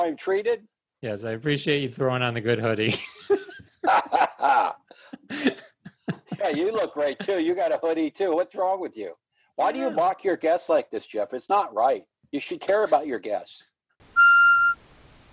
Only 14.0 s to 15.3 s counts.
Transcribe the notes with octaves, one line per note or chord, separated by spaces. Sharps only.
F6